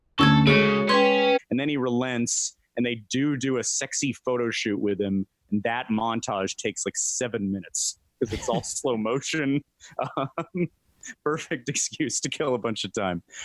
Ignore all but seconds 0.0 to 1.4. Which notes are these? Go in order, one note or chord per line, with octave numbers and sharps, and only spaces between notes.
D2 C#4 A4 C#6 E6 G#6
C#3 G#3 F#4 A4 C#5
C#4 B4 G5 C6 G#6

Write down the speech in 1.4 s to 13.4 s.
And then he relents, and they do do a sexy photo shoot with him, and that montage takes like seven minutes because it's all slow motion. Um, perfect excuse to kill a bunch of time.